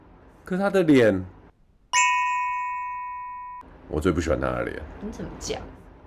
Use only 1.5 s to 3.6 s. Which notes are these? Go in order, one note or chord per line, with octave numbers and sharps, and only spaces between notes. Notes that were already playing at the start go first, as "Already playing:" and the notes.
B5 A#6 C#7 D#7 E7